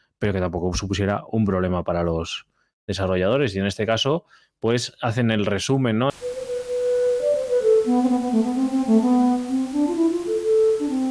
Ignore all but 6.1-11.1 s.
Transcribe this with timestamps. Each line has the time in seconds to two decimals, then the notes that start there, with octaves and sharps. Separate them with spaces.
6.22 B4
6.35 C5
6.45 B4
6.68 B4
7.21 D5
7.35 C5
7.49 B4
7.62 A4
7.86 B3
8.03 C4
8.09 B3
8.21 B3
8.32 A3
8.44 B3
8.56 C4
8.71 C4
8.87 A3
9.02 B3
9.49 C4
9.72 D4
9.87 F4
9.96 E4
10.12 F4
10.27 A4
10.42 A4
10.79 D4
10.89 C4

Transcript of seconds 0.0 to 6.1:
pero que tampoco supusiera un problema para los desarrolladores. Y en este caso, pues hacen el resumen, ¿no?